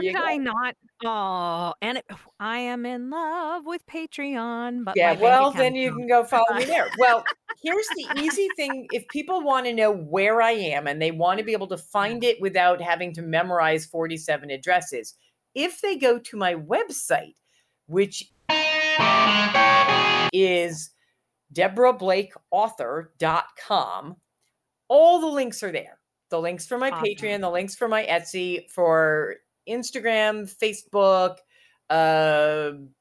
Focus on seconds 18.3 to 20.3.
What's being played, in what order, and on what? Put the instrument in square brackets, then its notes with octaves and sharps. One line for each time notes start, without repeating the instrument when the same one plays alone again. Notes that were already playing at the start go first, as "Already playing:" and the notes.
[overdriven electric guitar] D#4
A3 G4
G#3
C#5 G5
B2 G#4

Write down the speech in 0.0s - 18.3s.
did go. I not? Oh, and it, oh, I am in love with Patreon. But yeah, well, then you can go follow me there. Well, here's the easy thing if people want to know where I am and they want to be able to find it without having to memorize 47 addresses, if they go to my website, which